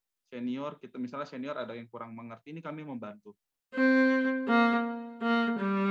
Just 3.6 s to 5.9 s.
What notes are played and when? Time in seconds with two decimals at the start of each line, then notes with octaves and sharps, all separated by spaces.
3.75 C4
4.48 A#3
5.22 A#3
5.59 G3